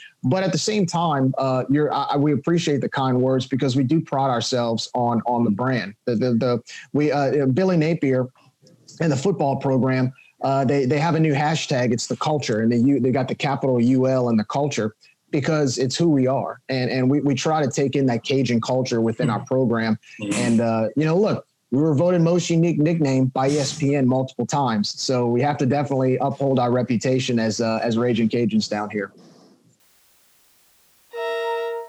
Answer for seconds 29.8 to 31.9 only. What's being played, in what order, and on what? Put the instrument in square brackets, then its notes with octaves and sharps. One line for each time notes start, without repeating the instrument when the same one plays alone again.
[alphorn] A#4 [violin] E5 A#5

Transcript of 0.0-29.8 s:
but at the same time, uh, you're I, we appreciate the kind words because we do pride ourselves on on the brand. The the, the we uh, Billy Napier and the football program. Uh, they they have a new hashtag. It's the culture, and they they got the capital UL and the culture because it's who we are. And, and we, we try to take in that Cajun culture within our program. And, uh, you know, look, we were voted most unique nickname by ESPN multiple times. So we have to definitely uphold our reputation as, uh, as Ragin' Cajuns down here.